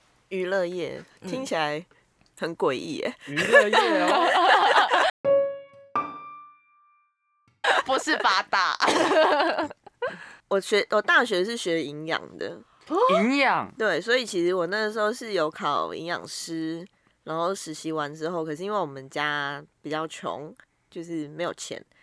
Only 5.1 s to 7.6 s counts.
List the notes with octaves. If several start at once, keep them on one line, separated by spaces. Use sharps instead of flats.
C#5
D6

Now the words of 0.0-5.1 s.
娱乐业听起来很诡异耶。娱乐业哦。